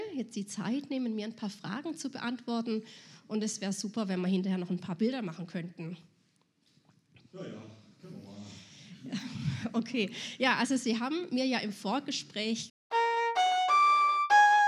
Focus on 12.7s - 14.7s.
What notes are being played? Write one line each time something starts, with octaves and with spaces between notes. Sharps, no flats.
A#4
F#5
D6
G#5